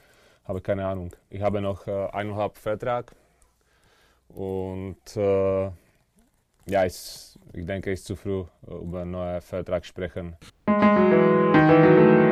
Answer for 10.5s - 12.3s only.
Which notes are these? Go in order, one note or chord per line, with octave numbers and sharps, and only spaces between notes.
G#3
G#3
F#3
E3
D#3
E3
F#3
A3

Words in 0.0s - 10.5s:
habe keine Ahnung. Ich habe noch äh, eineinhalb Vertrag und äh, ja, ist, ich denke, es ist zu früh äh, über einen neuen Vertrag sprechen.